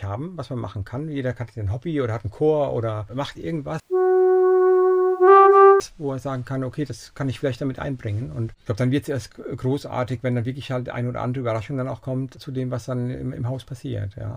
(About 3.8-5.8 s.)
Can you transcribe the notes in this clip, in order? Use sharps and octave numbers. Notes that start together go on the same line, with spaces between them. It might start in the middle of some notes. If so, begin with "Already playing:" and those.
F#4
F#4
G4
G4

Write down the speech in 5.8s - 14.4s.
wo er sagen kann, okay, das kann ich vielleicht damit einbringen. Und ich glaube, dann wird es erst großartig, wenn dann wirklich halt ein oder andere Überraschung dann auch kommt zu dem, was dann im, im Haus passiert. Ja.